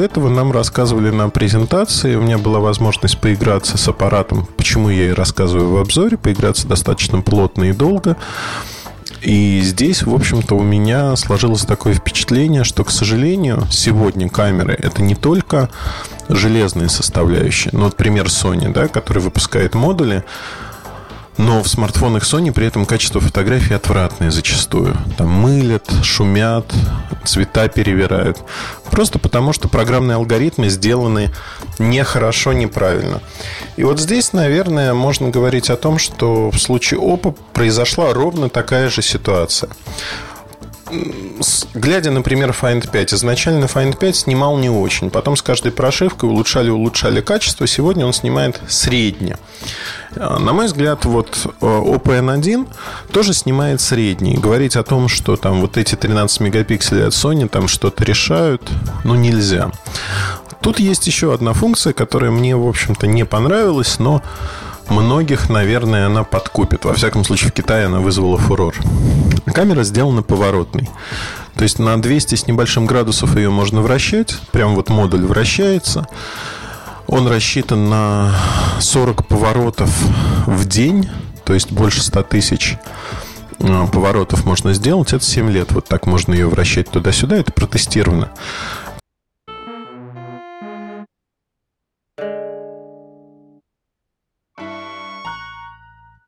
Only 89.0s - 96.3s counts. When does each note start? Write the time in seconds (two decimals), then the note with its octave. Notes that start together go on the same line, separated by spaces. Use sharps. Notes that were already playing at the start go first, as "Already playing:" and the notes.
89.48 A#1 A4
89.67 A#3
89.85 B2
90.16 F4
90.61 G#3
92.18 D3 G#3
94.58 G2 E4 C#6
95.25 A1 A#5 F#6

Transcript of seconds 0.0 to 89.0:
этого нам рассказывали на презентации. У меня была возможность поиграться с аппаратом, почему я и рассказываю в обзоре, поиграться достаточно плотно и долго. И здесь, в общем-то, у меня сложилось такое впечатление, что, к сожалению, сегодня камеры это не только железные составляющие. Ну, вот пример Sony, да, который выпускает модули, но в смартфонах Sony при этом качество фотографий отвратное зачастую. Там мылят, шумят, цвета перевирают. Просто потому, что программные алгоритмы сделаны нехорошо, неправильно. И вот здесь, наверное, можно говорить о том, что в случае Oppo произошла ровно такая же ситуация глядя, например, Find 5, изначально Find 5 снимал не очень. Потом с каждой прошивкой улучшали, улучшали качество. Сегодня он снимает среднее. А, на мой взгляд, вот э, Oppo N1 тоже снимает средний. Говорить о том, что там вот эти 13 мегапикселей от Sony там что-то решают, ну нельзя. Тут есть еще одна функция, которая мне, в общем-то, не понравилась, но многих, наверное, она подкупит. Во всяком случае, в Китае она вызвала фурор. Камера сделана поворотной. То есть на 200 с небольшим градусов ее можно вращать. Прям вот модуль вращается. Он рассчитан на 40 поворотов в день, то есть больше 100 тысяч э, поворотов можно сделать. Это 7 лет. Вот так можно ее вращать туда-сюда. Это протестировано